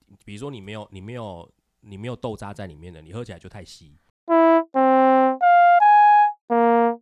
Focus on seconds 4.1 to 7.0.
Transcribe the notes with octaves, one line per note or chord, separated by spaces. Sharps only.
E4
C4
F5
G#5
A#3